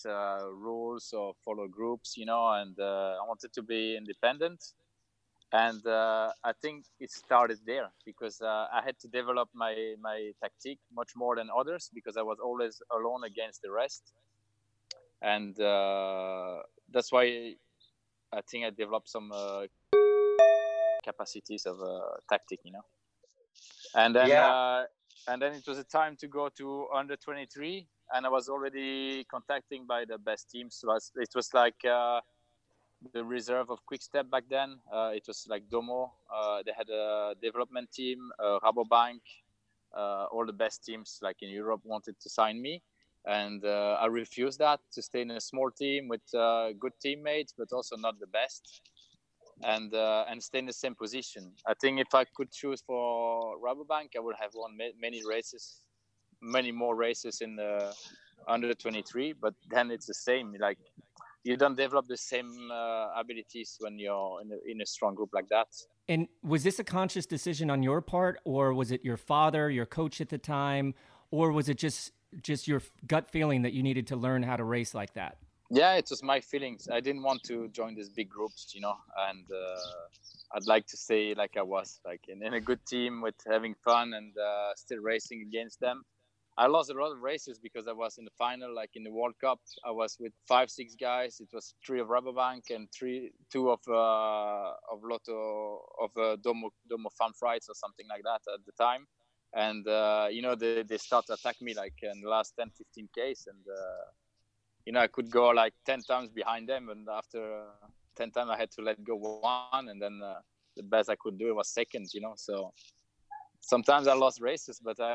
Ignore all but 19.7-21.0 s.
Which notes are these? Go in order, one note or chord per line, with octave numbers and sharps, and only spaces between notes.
G#4
E5